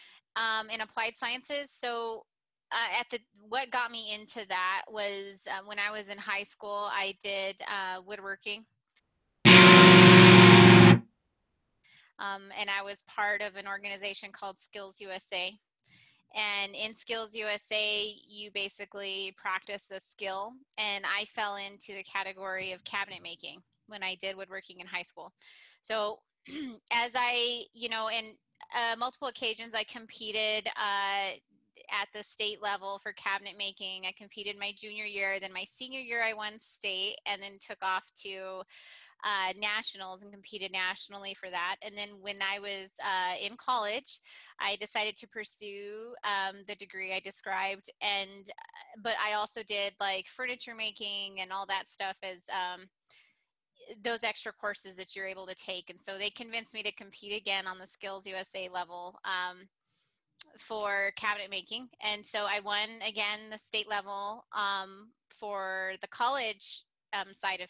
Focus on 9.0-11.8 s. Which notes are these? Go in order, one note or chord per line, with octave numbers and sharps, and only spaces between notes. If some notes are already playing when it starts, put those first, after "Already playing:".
A#2 F#3